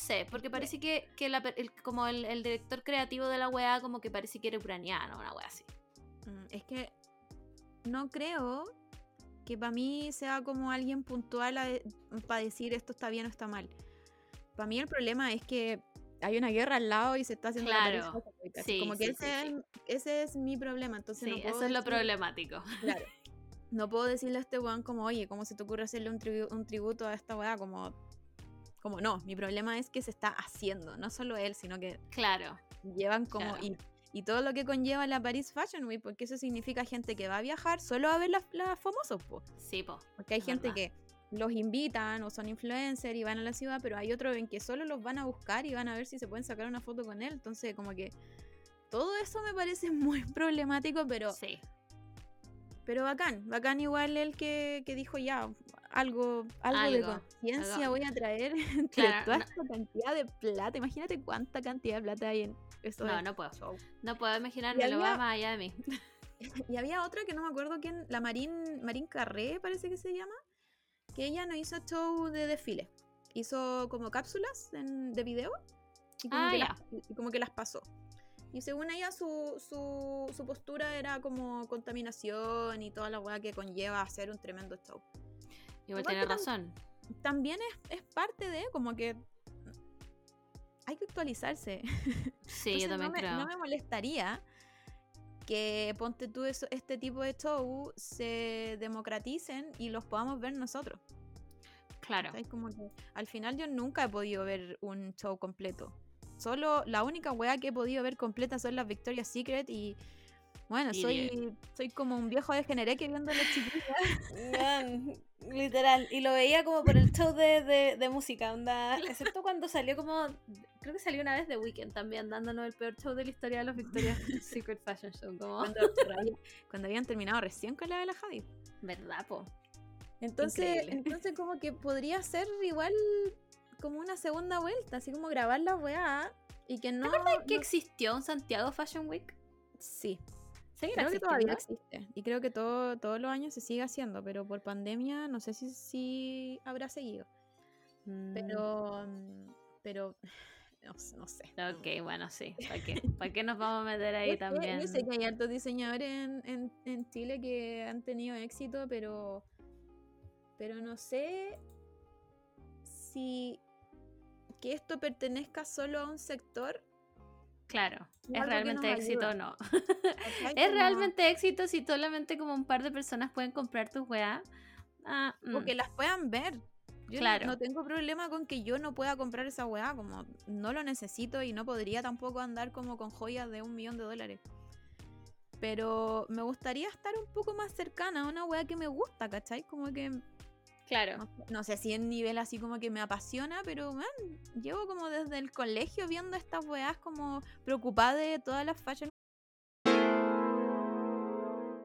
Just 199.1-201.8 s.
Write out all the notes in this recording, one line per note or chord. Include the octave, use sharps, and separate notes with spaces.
A3 B3 E4 G#4 A#4 C5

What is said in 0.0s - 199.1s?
sé, porque parece que, que la el- como el, el director creativo de la weá como que parece que era ucraniano, una weá así. Mm, Es que no creo que para mí sea como alguien puntual para decir esto está bien o está mal. Para mí el problema es que hay una guerra al lado y se está haciendo la Claro. tarifa católica. Sí, como que sí, ese, sí, es, ese es mi problema. Entonces no puedo eso es lo problemático. Claro. No puedo decirle a este weón como, oye, ¿cómo se te ocurre hacerle un, tribu- un tributo a esta weá? Como, Como no, mi problema es que se está haciendo, no solo él, sino que Claro. llevan como... Claro. Y, y todo lo que conlleva la Paris Fashion Week, porque eso significa gente que va a viajar solo a ver las, las famosos, po. Sí, po. Porque hay Es gente verdad. que los invitan o son influencers y van a la ciudad, pero hay otros en que solo los van a buscar y van a ver si se pueden sacar una foto con él. Entonces, como que todo eso me parece muy problemático, pero, Sí. Pero bacán. Bacán igual el que, que dijo ya, algo, algo, de conciencia voy a traer entre Claro, toda no- esta cantidad de plata. Imagínate cuánta cantidad de plata hay en eso. No, no puedo. show. No puedo imaginarme, lo va más allá de mí. Y había otra que no me acuerdo quién, la Marín, Marín Carré parece que se llama, que ella no hizo show de desfile. Hizo como cápsulas en- de video y como, Ah, que ya. las, y como que las pasó. Y según ella, su, su, su postura era como contaminación y toda la weá que conlleva hacer un tremendo show. Igual tiene tam- razón. También es, es parte de como que hay que actualizarse. Sí, yo también no me, creo. no me molestaría que ponte tú eso, este tipo de show se democraticen y los podamos ver nosotros. Claro. ¿cachai? Como que al final yo nunca he podido ver un show completo. Solo la única weá que he podido ver completa son las Victoria's Secret y bueno, Y soy, soy como un viejo degeneré que viendo las chiquillas. Literal. Y lo veía como por el show de, de, de música, onda. Excepto cuando salió como. Creo que salió una vez de Weekend también, dándonos el peor show de la historia de los Victoria's Secret Fashion Show. Como, Cuando, cuando habían terminado recién con la de la Javi. ¿verdad, po? Entonces, Increíble. entonces como que podría ser igual como una segunda vuelta, así como grabar la weá y que no... que no- existió un Santiago Fashion Week? Sí, ¿Seguirá creo que todavía existe. Y creo que todo, todos los años se sigue haciendo, pero por pandemia no sé si, si habrá seguido. Mm, Pero... mm, Pero... No, no sé. Ok, bueno, sí. ¿Para qué? ¿Para qué nos vamos a meter ahí también? Yo sé que hay hartos diseñadores en, en- en Chile que han tenido éxito, pero. Pero no sé si que esto pertenezca solo a un sector. Claro, Es ¿es algo que realmente éxito o no? ¿Es realmente éxito si solamente como un par de personas pueden comprar tus weá? Ah, mm. O que las puedan ver. Yo no- Claro. no, tengo problema con que yo no pueda comprar esa weá, como no lo necesito y no podría tampoco andar como con joyas de un millón de dólares. Pero me gustaría estar un poco más cercana a una weá que me gusta, ¿cachai? Como que Claro. no, no sé si en nivel así como que me apasiona, pero man, llevo como desde el colegio viendo estas weas como preocupada de todas las Fashion